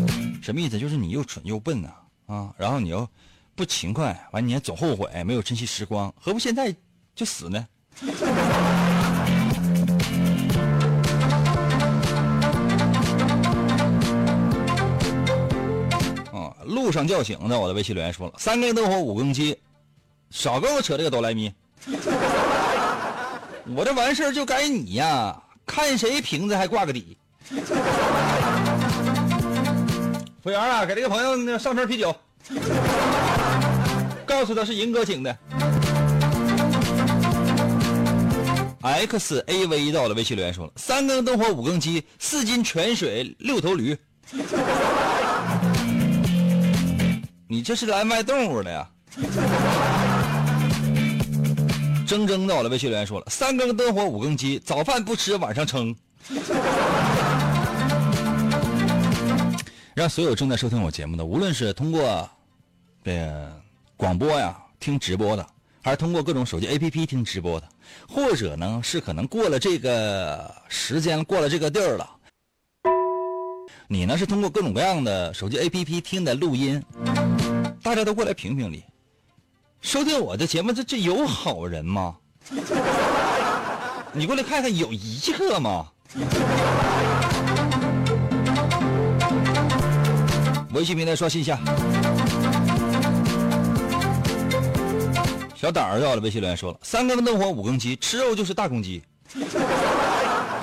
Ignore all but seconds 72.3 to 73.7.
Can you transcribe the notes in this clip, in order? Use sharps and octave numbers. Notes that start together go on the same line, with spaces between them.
F#4 E5 B5